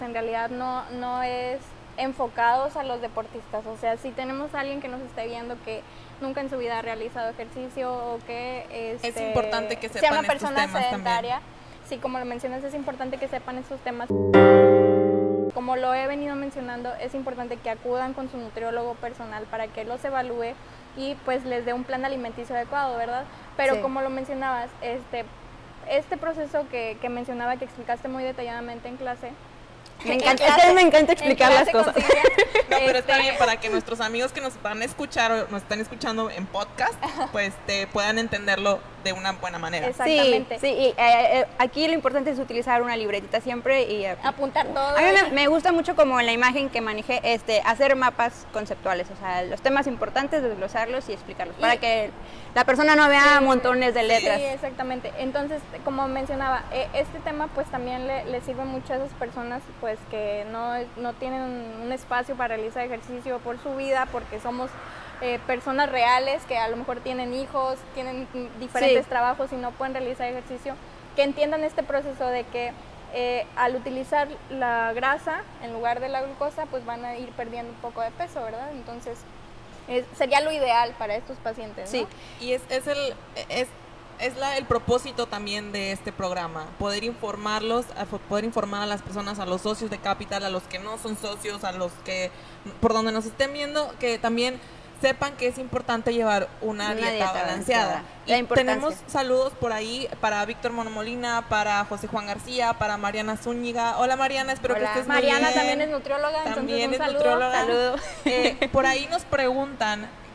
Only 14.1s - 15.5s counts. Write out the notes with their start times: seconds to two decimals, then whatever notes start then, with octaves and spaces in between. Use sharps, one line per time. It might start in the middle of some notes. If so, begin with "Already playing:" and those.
Already playing: G2 G#3
14.34 G#2 G3 F5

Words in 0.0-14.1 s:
en realidad no, no es enfocados a los deportistas. O sea, si tenemos a alguien que nos esté viendo que nunca en su vida ha realizado ejercicio o que este, es importante que sepan sea una persona sedentaria. Sí, como lo mencionas, es importante que sepan estos temas.